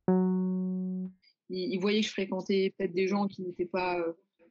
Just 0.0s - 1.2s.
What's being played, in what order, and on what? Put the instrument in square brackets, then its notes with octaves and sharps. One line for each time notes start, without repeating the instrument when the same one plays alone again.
[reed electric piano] F#3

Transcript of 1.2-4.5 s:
il, voyait que je fréquentais peut-être des gens qui n'étaient pas euh,